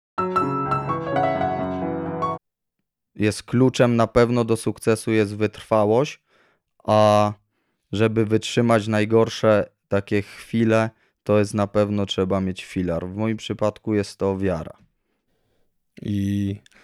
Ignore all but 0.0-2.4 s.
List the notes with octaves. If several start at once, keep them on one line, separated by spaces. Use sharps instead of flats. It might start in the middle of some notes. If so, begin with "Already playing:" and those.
F#3 E6
E6
C#3
C#2
E6
E3 C#6
C#5
C#3 F#5
E5
F#2
F#5
F#2
E3
E3
C#6